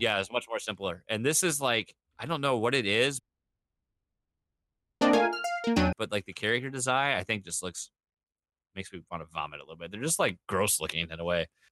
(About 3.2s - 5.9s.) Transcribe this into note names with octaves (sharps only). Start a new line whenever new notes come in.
A#3 C4 D4 D5 D#5
A3 F4 A#4 F5 G#5
F6
F5
A#3 A#4
E2 F#3 C#4 D4 G5 D#7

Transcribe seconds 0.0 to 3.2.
yeah it's much more simpler and this is like i don't know what it is